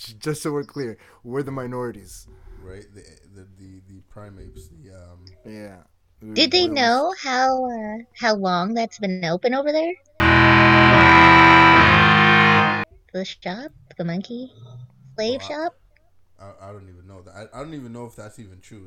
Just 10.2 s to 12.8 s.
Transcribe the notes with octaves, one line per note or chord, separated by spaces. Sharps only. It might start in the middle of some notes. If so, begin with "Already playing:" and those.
Already playing: E2 B2 G#3 E4
E2 C3 F3 E4
G#2 D#3 G#3 F4
F4